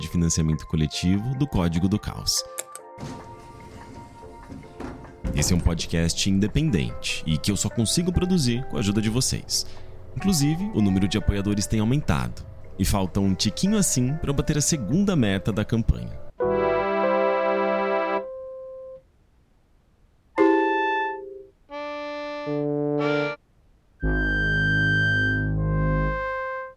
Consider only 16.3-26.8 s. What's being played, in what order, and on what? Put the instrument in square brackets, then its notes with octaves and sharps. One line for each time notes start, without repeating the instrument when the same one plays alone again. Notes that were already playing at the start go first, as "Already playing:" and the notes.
[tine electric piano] G#1 F#4 B4 [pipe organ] G3 E4
[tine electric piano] C5
[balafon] E4 [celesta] G4 G#4 C5 [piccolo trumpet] A5
[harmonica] D4
[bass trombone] D3
[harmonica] D4 A#4 D5
[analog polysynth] G#1 [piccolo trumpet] G6
[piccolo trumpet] C5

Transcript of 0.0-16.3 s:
de financiamento coletivo do Código do Caos. Esse é um podcast independente e que eu só consigo produzir com a ajuda de vocês. Inclusive, o número de apoiadores tem aumentado e falta um tiquinho assim para bater a segunda meta da campanha.